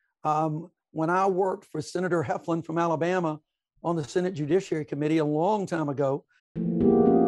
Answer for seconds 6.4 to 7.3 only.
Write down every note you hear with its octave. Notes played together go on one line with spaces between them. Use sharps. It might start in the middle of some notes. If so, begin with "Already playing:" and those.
E3 F3 A3 A#3
G#3 A#3 B3 G4
C4 C#4 F4 G4 G#4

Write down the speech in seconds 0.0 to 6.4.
Um, when I worked for Senator Heflin from Alabama on the Senate Judiciary Committee a long time ago,